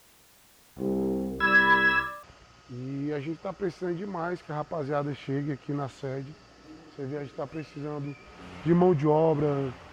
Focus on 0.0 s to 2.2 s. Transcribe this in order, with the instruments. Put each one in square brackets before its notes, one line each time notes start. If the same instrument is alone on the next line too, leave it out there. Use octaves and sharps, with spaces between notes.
[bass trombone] C2
[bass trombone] C2 [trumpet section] D5 [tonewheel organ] B5 E6 G#6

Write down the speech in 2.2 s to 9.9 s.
E a gente está precisando demais que a rapaziada chegue aqui na sede. Você vê, a gente está precisando de mão de obra,